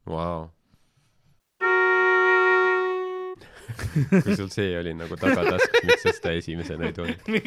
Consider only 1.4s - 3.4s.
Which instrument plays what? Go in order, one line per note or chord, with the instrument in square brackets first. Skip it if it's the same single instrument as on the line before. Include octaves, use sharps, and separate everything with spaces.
[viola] F#4 [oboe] A#4